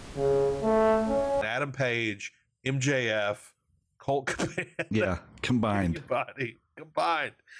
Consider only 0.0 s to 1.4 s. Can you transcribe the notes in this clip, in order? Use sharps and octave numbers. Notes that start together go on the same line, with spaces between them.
C#3
A3
C#4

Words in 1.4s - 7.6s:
than Adam Page, MJF, Colt Cabana Yeah. Combined. body combined.